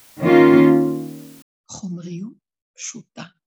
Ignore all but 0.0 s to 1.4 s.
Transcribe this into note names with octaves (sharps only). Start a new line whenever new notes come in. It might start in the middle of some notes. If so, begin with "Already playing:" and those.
D#3 A#3 C#4 F4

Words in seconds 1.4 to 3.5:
חומריות פשוטה.